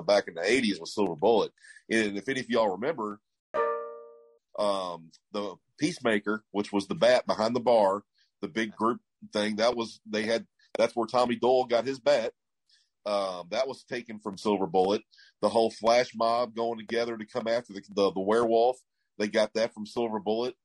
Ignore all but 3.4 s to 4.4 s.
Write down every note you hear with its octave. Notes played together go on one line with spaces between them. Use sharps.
A#4 D5 D#5